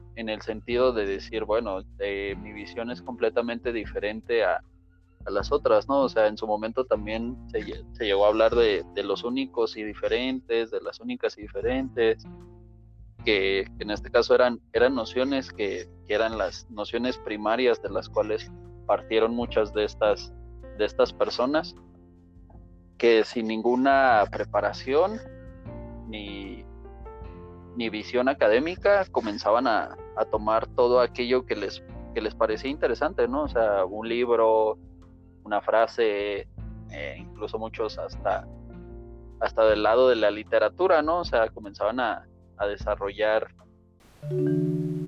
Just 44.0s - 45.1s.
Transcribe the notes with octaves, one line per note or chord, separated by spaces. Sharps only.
D3
F#4
D4
E3